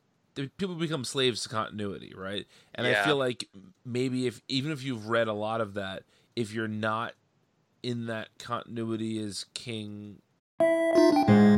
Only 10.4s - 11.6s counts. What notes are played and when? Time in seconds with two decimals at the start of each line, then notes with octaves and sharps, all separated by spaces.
10.60 E4 E5
10.93 D#4 F4 E5
11.12 D4 G5
11.28 A2 G#3 G#4 C5